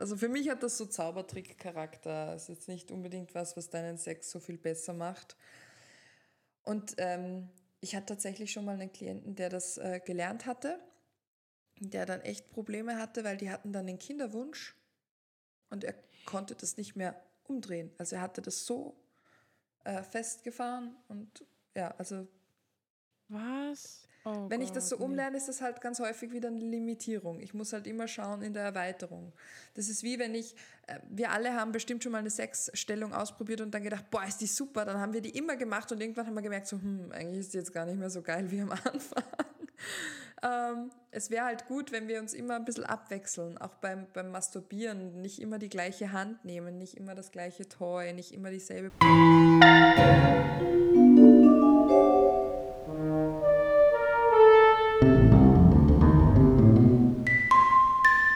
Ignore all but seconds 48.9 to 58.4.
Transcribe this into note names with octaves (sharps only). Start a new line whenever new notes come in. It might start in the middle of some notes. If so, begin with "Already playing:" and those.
E3 B5
F5 A#5 A6
D#2 C#3 B4
F4
B3 D4 F5
D#4 F#4 A4 D5
D4 D#5 D6
E5 G#5
G4 C5 C#5 E5 F#5
D#3
D5
A#4
A4
C3
A1
C2
F2
D2
D2
D#2
G1
C3
A2
B2
B6
C6
A6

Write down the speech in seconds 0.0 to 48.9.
Also für mich hat das so Zaubertrick-Charakter. Es ist jetzt nicht unbedingt was, was deinen Sex so viel besser macht. Und ähm, ich hatte tatsächlich schon mal einen Klienten, der das äh, gelernt hatte, der dann echt Probleme hatte, weil die hatten dann den Kinderwunsch und er konnte das nicht mehr umdrehen. Also er hatte das so äh, festgefahren und ja, also Was? Oh Wenn ich das so umlerne, ist das halt ganz häufig wieder eine Limitierung. Ich muss halt immer schauen in der Erweiterung. Das ist wie wenn ich, äh, wir alle haben bestimmt schon mal eine Sexstellung ausprobiert und dann gedacht, boah, ist die super. Dann haben wir die immer gemacht und irgendwann haben wir gemerkt, so, hm, eigentlich ist die jetzt gar nicht mehr so geil wie am Anfang. Ähm, es wäre halt gut, wenn wir uns immer ein bisschen abwechseln, auch beim, beim Masturbieren, nicht immer die gleiche Hand nehmen, nicht immer das gleiche Toy, nicht immer dieselbe